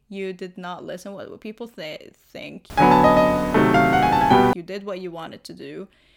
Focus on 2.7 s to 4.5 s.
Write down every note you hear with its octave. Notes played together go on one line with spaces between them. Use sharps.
D3 F#3 B3 G#5
A5
D#5
D#5
C3 D#3 F#3 A3
F5
F#5
G#5
A5
G#5
B2 G3 B3 G5